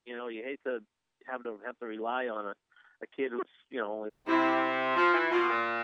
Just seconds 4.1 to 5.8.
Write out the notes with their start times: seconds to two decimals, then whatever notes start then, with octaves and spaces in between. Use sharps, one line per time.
4.27 C3 E4
4.96 F3 F4
5.14 E3
5.31 B2 F4
5.49 A#2